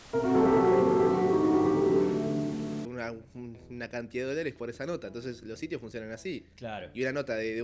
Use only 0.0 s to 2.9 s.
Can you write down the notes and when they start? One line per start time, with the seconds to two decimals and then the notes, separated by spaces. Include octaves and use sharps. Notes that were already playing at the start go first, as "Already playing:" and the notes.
0.13 C3 A#4
0.24 F#4
0.35 F#3 A#3 A4
0.45 G4
0.56 C3 F#4
0.71 C5
0.78 F#3 A#3
0.86 A4
1.00 D3 G4
1.11 F#4
1.21 F#3 F#4
1.24 A3
1.33 D#4
1.43 D3 F#4
1.54 G4
1.65 F#3 A3 G4
1.76 A4
1.86 D3
2.08 A3
2.29 D3
2.52 A3